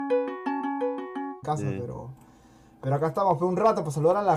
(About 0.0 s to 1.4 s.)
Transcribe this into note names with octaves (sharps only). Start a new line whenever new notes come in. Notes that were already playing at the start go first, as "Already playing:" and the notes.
Already playing: C#4
B4
F#4
C#4 A5
C#4
B4
F#4
C#4